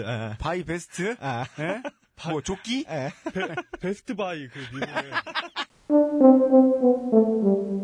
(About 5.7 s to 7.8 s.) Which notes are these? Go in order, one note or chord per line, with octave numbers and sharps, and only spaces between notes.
D4
C4
C4
B3
A3
G3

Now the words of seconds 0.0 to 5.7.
예. buy vest? 아. 예? 뭐 조끼? Best Buy 그 미국의 아,